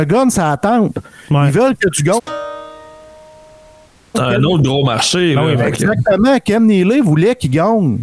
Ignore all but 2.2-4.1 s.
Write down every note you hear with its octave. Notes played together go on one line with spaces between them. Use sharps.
D#4 A#4 D5 F#5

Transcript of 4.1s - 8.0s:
C'est un autre gros marché. Ah oui, ben, que- Exactement. Ken Neely voulait qu'il gagne.